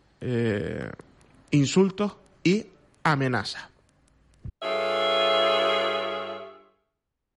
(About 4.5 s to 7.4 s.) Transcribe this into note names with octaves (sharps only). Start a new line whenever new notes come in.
G2 F4 G#4 A4 C#5 E5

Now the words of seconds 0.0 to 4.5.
eh, insultos y amenaza.